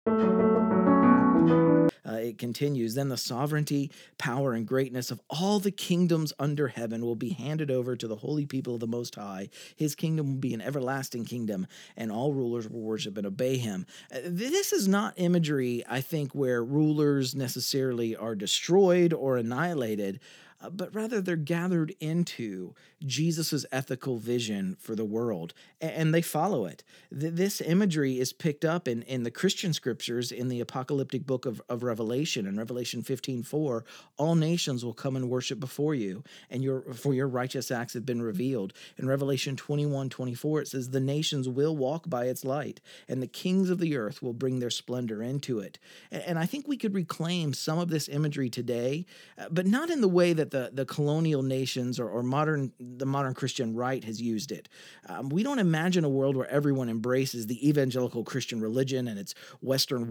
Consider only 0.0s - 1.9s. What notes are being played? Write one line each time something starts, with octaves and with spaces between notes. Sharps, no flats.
A3
F#3
A3
A3
F#3
C#4
B2
B2
E3
B3
D4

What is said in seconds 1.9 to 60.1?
uh, it continues, then the sovereignty, power and greatness of all the kingdoms under heaven will be handed over to the holy people of the most high. His kingdom will be an everlasting kingdom and all rulers will worship and obey him. Uh, this is not imagery I think where rulers necessarily are destroyed or annihilated. But rather they're gathered into Jesus' ethical vision for the world and they follow it. This imagery is picked up in, in the Christian scriptures in the apocalyptic book of, of Revelation. In Revelation 15 4, all nations will come and worship before you, and your for your righteous acts have been revealed. In Revelation 21 24, it says, The nations will walk by its light, and the kings of the earth will bring their splendor into it. And I think we could reclaim some of this imagery today, uh, but not in the way the, the colonial nations or, or modern the modern Christian right has used it. Um, we don't imagine a world where everyone embraces the evangelical Christian religion and its Western